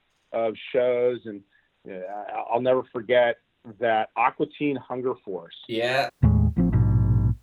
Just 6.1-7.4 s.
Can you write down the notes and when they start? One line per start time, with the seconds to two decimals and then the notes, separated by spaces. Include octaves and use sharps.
6.23 D#2 A2 G#3
6.56 A1 F3 C4
6.73 A#1 G#2 B2